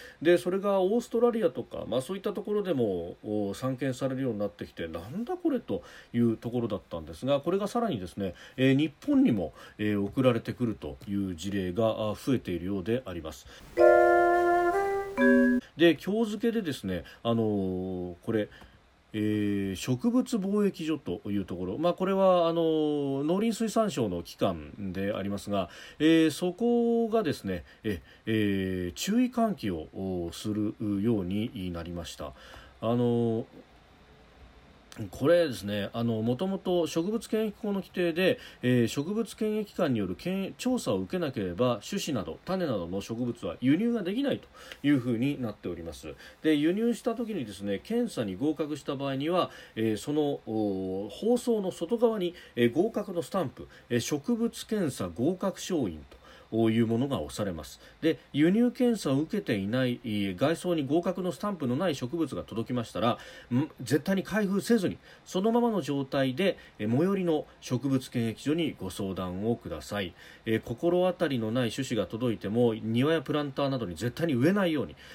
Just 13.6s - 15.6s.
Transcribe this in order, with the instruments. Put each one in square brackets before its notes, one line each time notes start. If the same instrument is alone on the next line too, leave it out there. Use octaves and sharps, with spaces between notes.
[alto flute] F4 [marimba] B4 D5 D#5
[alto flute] G4
[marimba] B3 G4 [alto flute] C#5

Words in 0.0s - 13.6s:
でそれがオーストラリアとか、まあ、そういったところでも散見されるようになってきてなんだこれというところだったんですがこれがさらにですね、えー、日本にも、えー、送られてくるという事例が増えているようであります。